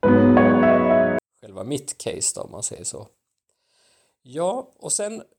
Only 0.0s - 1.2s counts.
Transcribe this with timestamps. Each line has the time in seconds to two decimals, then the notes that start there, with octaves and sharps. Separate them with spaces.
0.03 G#2 F#3 B3 B4
0.37 C#5
0.63 E5
0.69 D#5
0.90 E5